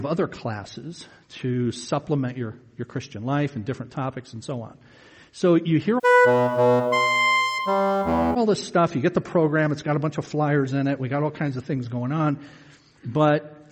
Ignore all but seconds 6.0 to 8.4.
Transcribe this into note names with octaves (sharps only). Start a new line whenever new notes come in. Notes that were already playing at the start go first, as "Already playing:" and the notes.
B4
B2
B2
C6
G3
E2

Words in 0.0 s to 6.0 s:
other classes to supplement your, your Christian life and different topics and so on. So you hear